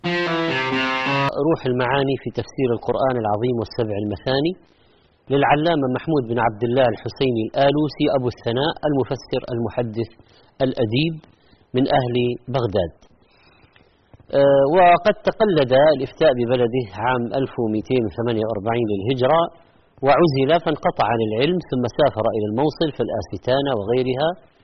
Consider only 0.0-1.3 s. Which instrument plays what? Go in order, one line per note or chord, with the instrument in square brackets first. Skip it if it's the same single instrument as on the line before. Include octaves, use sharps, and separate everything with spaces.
[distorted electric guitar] F3
E3
C3
C3
C#3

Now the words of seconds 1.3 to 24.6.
روح المعاني في تفسير القرآن العظيم والسبع المثاني للعلامة محمود بن عبد الله الحسيني الآلوسي أبو الثناء المفسر المحدث الأديب من أهل بغداد. آه، وقد تقلد الإفتاء ببلده عام 1248 للهجرة وعزل فانقطع عن العلم ثم سافر إلى الموصل في الآستانة وغيرها